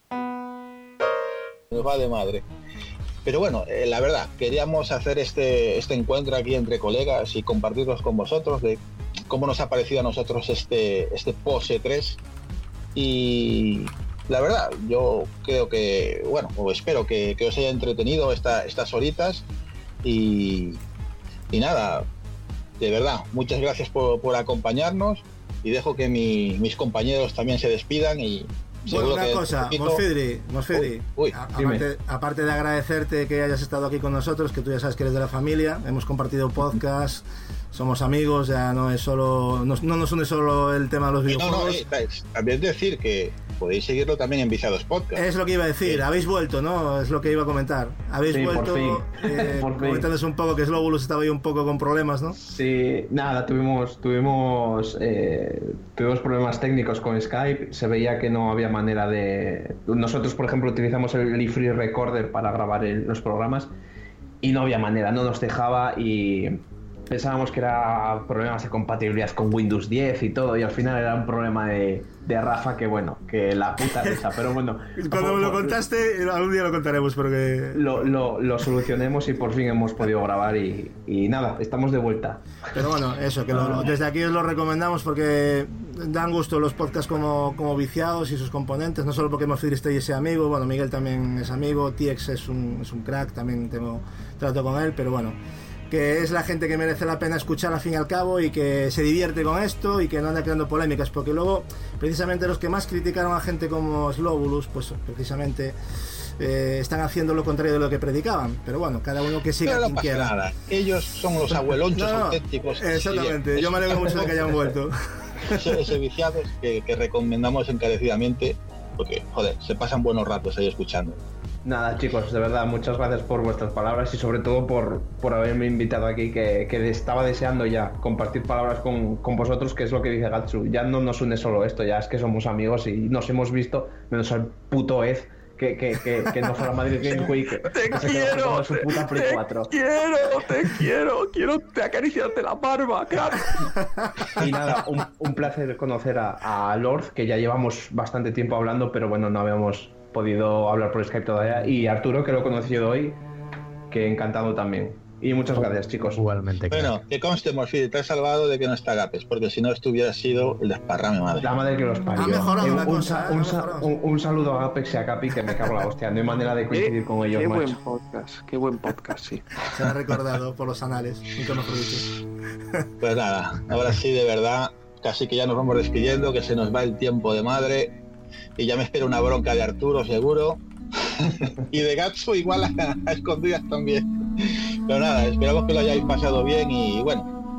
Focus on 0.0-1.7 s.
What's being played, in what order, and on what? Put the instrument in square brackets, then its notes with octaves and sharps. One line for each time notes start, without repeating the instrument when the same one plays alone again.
[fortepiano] B3
A#4 C5 C#5 D#5